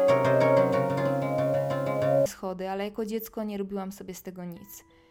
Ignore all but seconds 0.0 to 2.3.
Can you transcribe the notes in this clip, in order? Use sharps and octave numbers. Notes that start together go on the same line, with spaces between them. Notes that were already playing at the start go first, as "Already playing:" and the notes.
Already playing: F#3 C#4 G#4
C3 A#4 C#5
C3 C5 D#5
C#4 A#4 C#5
F#3 G#4 C5
C#3 F#4 A#4
C#3
F4 G#4
C4
G#3
C#3
C#3
C4 F4
G#3
C#3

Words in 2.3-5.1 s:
schody, ale jako dziecko nie robiłam sobie z tego nic.